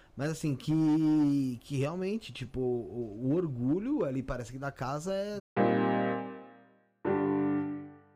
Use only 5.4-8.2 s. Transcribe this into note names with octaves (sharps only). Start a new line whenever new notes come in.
A#2 G3 C4 D#4
G2 D3 G3 D4 G4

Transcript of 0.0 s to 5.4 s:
mas assim, que, que realmente, tipo, o, o orgulho ali parece que da casa é,